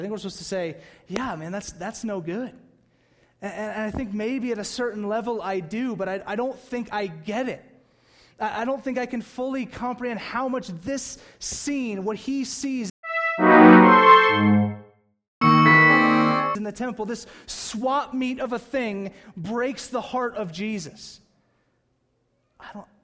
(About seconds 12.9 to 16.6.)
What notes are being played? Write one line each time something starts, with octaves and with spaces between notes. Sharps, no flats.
E5
F#3 A#3 D#4 F#4 G4 B4
A4 C5 C6 C#6
G#2
D#3 A#3 C#6 E6 C#7
B4 B6
C4 G#4 D5